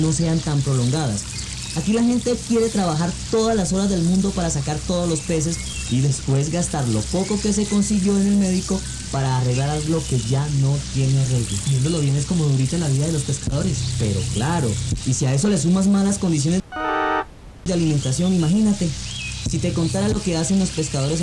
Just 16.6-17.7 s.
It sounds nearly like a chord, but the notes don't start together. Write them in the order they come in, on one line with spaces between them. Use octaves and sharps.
F#5 D#4 A#4 A4 G4